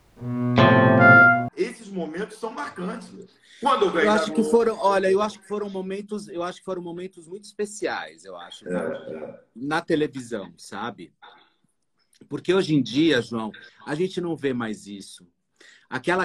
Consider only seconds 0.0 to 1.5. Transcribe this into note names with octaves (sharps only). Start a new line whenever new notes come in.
B2
A2 C3 F3
F5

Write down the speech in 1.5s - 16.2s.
esses momentos são marcantes, meu. Quando eu ganhei. Eu acho que foram, olha, eu acho que foram momentos, eu acho que foram momentos muito especiais, eu acho, é, é. na televisão, sabe? Porque hoje em dia, João, a gente não vê mais isso. Aquela